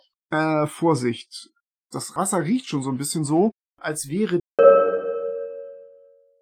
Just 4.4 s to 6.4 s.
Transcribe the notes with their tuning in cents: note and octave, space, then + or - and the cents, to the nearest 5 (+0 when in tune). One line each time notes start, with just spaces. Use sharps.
A#4 +0 C#5 +0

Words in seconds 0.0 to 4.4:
Äh, Vorsicht. Das Wasser riecht schon so ein bisschen so, als wäre